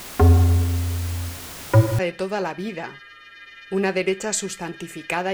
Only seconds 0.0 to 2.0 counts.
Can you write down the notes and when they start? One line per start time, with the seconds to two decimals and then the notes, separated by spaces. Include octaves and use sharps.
0.20 E2
0.23 F2
1.74 A2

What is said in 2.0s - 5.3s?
de toda la vida, una derecha sustantificada